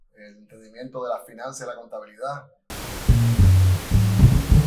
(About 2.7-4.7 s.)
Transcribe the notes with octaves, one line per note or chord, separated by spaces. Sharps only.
A#2
F#2 D#3
G#2 F#3
C2 A2
D#3 C#4
D3 D#3